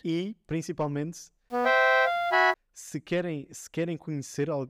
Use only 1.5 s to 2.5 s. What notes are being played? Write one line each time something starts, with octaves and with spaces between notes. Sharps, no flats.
B3
C5 E5 G5
F5
F#4 E5 G#5 B5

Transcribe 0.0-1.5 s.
E, principalmente,